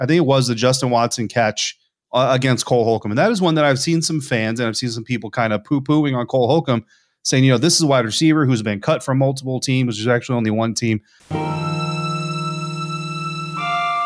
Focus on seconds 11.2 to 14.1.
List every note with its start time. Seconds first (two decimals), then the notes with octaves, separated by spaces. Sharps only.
11.30 D#3 F3 A#4 E6
13.57 F5 D6